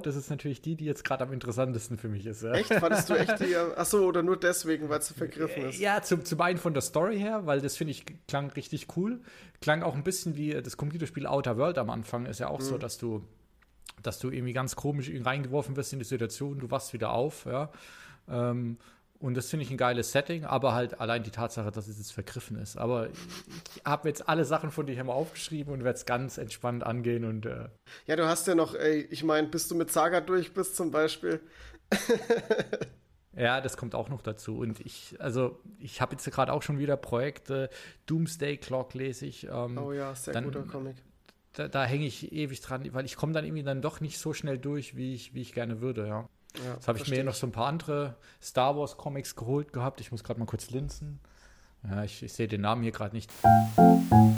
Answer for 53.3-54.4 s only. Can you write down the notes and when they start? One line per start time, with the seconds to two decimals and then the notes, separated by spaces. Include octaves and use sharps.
53.44 A2 F5 G5
53.78 F3 A3 C4 F5 G5
54.11 A2 F#5 G#5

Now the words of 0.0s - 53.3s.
Das ist natürlich die, die jetzt gerade am interessantesten für mich ist. Ja. Echt? Fandest du echt die? Achso, oder nur deswegen, weil sie vergriffen ist? Ja, zum, zum einen von der Story her, weil das finde ich klang richtig cool. Klang auch ein bisschen wie das Computerspiel Outer World am Anfang. Ist ja auch mhm. so, dass du dass du irgendwie ganz komisch reingeworfen wirst in die Situation, du wachst wieder auf, ja. Ähm, und das finde ich ein geiles Setting, aber halt allein die Tatsache, dass es jetzt vergriffen ist. Aber ich habe jetzt alle Sachen von dir hier mal aufgeschrieben und werde es ganz entspannt angehen und äh Ja, du hast ja noch, ey, ich meine, bis du mit Saga durch bist zum Beispiel. ja, das kommt auch noch dazu. Und ich, also, ich habe jetzt gerade auch schon wieder Projekte, Doomsday Clock lese ich. Ähm, oh ja, sehr dann, guter Comic da, da hänge ich ewig dran, weil ich komme dann irgendwie dann doch nicht so schnell durch, wie ich, wie ich gerne würde, ja. ja Jetzt habe ich mir noch so ein paar andere Star Wars Comics geholt gehabt. Ich muss gerade mal kurz linsen. Ja, ich, ich sehe den Namen hier gerade nicht.